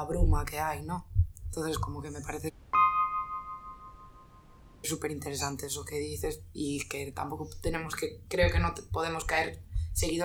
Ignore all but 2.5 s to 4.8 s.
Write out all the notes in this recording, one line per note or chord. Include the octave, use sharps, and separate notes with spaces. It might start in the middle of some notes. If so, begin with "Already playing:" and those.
C6 D#6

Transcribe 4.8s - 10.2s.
súper interesante eso que dices y que tampoco tenemos que, creo que no podemos caer seguido